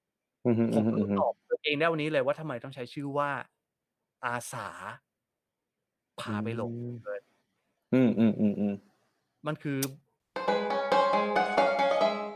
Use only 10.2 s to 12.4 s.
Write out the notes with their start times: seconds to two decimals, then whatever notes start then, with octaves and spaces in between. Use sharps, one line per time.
10.36 C5
10.48 G#3 B4
10.70 C#4
10.92 C#4 C5
11.13 G#3
11.36 G#3 F#5
11.57 C#4 F5
11.79 C#4 F5
11.91 D#5
12.01 G#3 E5